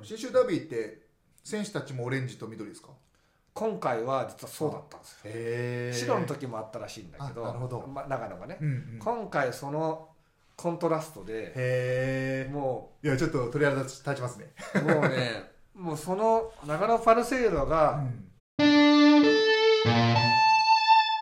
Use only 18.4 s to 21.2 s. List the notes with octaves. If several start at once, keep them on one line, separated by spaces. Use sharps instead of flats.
D4
A4
A#2
A5